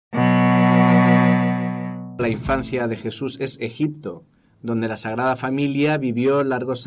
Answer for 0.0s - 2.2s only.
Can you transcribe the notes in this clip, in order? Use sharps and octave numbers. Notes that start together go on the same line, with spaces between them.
B2 F#3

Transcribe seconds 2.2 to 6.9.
la infancia de Jesús es Egipto, donde la Sagrada Familia vivió largos